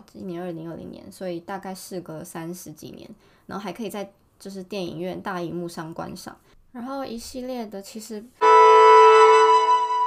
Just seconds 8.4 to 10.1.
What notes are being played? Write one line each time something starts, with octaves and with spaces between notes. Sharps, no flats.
E3 A4 B5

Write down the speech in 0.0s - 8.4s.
今年二零二零年，所以大概事隔三十几年，然后还可以在就是电影院大荧幕上观赏。然后一系列的其实